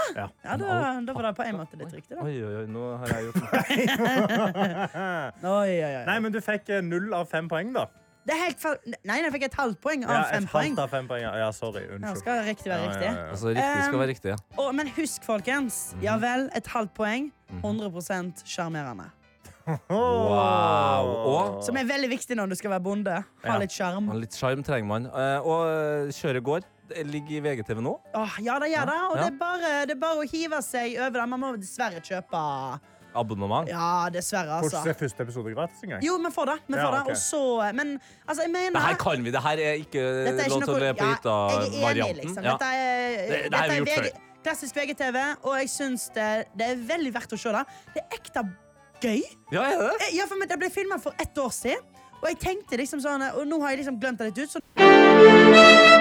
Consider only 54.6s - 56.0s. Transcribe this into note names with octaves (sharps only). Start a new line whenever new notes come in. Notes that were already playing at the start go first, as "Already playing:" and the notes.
F3 A3 D4 G4
A4
E5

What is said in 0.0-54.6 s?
Ja. Ja, da, da var det på en måte litt riktig, da. Oi, oi, oi, nå har jeg gjort noe. Oi, oi, oi. Nei, men du fikk eh, null av fem poeng, da. Det er helt feil. Nei, jeg fikk et halvt poeng av Ja, fem et poeng. halvt av fem poeng. Ja, sorry. Ja, Unnskyld. skal riktig være riktig. ja, ja, ja. Altså, riktig skal Um, være riktig. Ja. Å, men husk, folkens. Ja vel, et halvt poeng. 100 sjarmerende. Wow. Og Som er veldig viktig når du skal være bonde. Ha Ja. litt sjarm. litt sjarm trenger man. Eh, Og eh, kjøret går. Det ligger i VGTV nå. Åh, ja, det gjør det. Og Ja. det, er bare, det er bare å hive seg over det. Man må dessverre kjøpe Abonnement. Ja, dessverre, Får ikke altså. se første episode gratis engang. Jo, vi får det. Vi Ja, får det. Og så Men altså, jeg mener Det her kan vi. Det her er ikke Dette er lov til å noe le på ja, Jeg er enig, hytta-varianten. liksom. Dette er, Det- det har dette vi er gjort VG, klassisk VGTV, og jeg syns det, det er veldig verdt å se det. Det er ekte gøy. ja, er det? Eh, Ja, for Det ble filma for ett år siden. Og jeg tenkte liksom sånn Og nå har jeg liksom glemt det litt ut, så